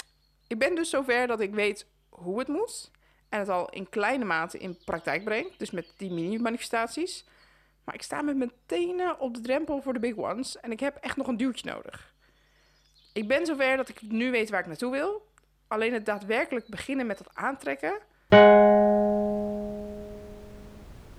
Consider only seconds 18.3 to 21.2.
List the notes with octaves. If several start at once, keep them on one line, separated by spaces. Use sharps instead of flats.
G#3 F#5